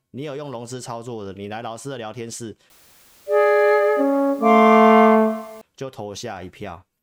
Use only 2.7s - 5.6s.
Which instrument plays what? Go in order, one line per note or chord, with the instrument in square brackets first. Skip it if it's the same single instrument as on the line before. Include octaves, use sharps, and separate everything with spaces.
[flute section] G#4 D5
[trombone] C#4
[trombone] A3 [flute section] F5 C6 D6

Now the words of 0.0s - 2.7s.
你有用融资操作的，你来老师的聊天室